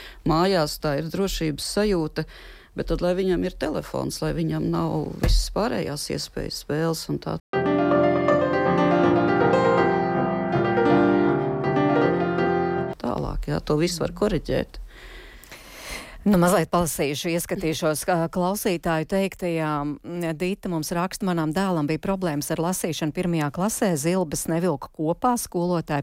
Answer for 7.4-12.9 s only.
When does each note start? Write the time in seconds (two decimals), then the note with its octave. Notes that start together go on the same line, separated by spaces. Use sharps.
7.53 F2 C3 G3 G4
7.66 D4
7.78 F4
7.91 F2 C3 G3 D5
8.03 F5
8.16 D5
8.28 F2 D3 F3 D5
8.41 C5
8.53 G4
8.65 F2 D3 F3 D4
8.78 D4
8.91 F4
9.03 C2 A#2 F3 D4
9.16 F4
9.28 G4
9.40 C2 A#2 F3 A#4
9.53 C5
9.65 A#4
9.77 C2 C3 F3 G4
10.15 C2 C3 F3
10.52 C2 A#2 G3 F4
10.65 G4
10.77 A#4
10.85 D4
10.90 C2 A#2 G3 F4
11.27 D2 C3 G3
11.64 D2 C3 G3 G4
11.76 D4
11.89 F4
11.96 A#4
12.01 F2 F3 G4
12.20 F4
12.38 F2 F3 G4
12.76 C3 G3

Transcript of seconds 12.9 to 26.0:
tālāk, jā, to visu var koriģēt. Nu, mazliet palasīšu, ieskatīšos klausītāju teiktajā. Dīta mums raksta, manām dēlam bija problēmas ar lasīšanu pirmajā klasē, zilbes nevilka kopā, skolotāja